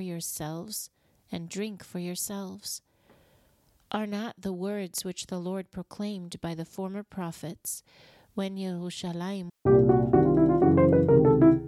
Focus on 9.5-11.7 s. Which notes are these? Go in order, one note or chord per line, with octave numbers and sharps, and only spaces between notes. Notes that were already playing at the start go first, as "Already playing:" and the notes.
C2 A#2 G4
F#4
C2 C3 D#3 F#4
F4
E4
F4
F#2 C#3 E3 F#4
C5
B4
C#2 C3 D#3 A#4
A4
E4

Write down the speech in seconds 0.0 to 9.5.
yourselves and drink for yourselves? Are not the words which the Lord proclaimed by the former prophets when Jerusalem